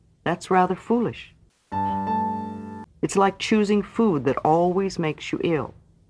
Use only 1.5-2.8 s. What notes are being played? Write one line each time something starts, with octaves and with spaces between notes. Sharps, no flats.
G2 A5
G2
A3 A5